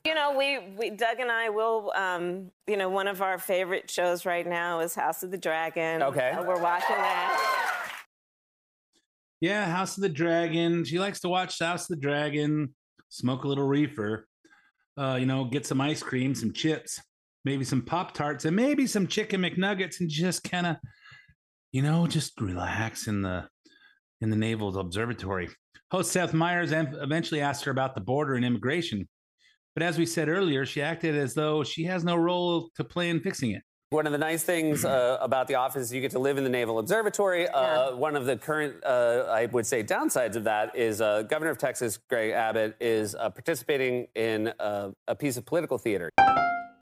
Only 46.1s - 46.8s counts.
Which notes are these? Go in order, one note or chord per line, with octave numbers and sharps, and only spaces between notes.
G5
E6
F5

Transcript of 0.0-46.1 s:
You know, we, we Doug and I will, um, you know, one of our favorite shows right now is House of the Dragon. Okay. Uh, we're watching that. Yeah, House of the Dragon. She likes to watch House of the Dragon, smoke a little reefer, uh, you know, get some ice cream, some chips, maybe some Pop Tarts, and maybe some chicken McNuggets, and just kind of you know, just relax in the in the Naval Observatory. Host Seth Meyers eventually asked her about the border and immigration. But as we said earlier, she acted as though she has no role to play in fixing it. One of the nice things uh, about the office is you get to live in the Naval Observatory. Uh, One of the current, uh, I would say, downsides of that is uh, Governor of Texas, Greg Abbott, is uh, participating in uh, a piece of political theater.